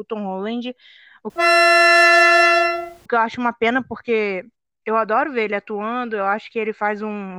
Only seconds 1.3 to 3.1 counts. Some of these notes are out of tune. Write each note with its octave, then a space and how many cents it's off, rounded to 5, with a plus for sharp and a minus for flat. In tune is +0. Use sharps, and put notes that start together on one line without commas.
F4 +0 E5 +45